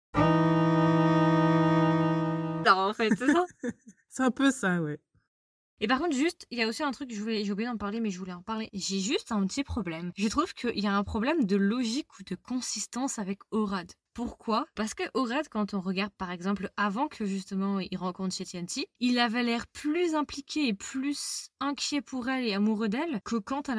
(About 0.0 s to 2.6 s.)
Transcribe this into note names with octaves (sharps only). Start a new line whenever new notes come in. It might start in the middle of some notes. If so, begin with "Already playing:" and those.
E3 D#4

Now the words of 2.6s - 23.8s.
là en fait, c'est ça? C'est un peu ça, ouais. Et par contre, juste, il y a aussi un truc, j'ai oublié d'en parler, mais je voulais en parler. J'ai juste un petit problème. Je trouve qu'il y a un problème de logique ou de consistance avec Orad. Pourquoi? Parce que Orad, quand on regarde par exemple avant que justement il rencontre Chetianti, il avait l'air plus impliqué et plus inquiet pour elle et amoureux d'elle que quand elle